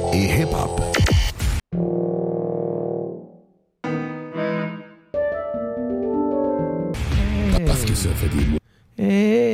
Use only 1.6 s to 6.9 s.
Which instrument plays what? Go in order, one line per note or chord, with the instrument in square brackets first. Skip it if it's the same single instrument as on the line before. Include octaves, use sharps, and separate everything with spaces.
[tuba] D#1 [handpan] F3
[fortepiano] D#3 B3
[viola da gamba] E3 G#3 D#4
[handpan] D5
E5
A#3
B3
G4
A4
D4
C#5
C5
E3
F#3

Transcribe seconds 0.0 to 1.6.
et hip-hop.